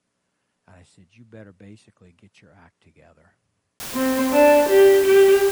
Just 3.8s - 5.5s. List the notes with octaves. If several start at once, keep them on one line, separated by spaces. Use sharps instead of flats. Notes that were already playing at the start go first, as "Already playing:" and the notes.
C4
D4
G4
G4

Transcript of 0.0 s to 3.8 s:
And I said, You better basically get your act together.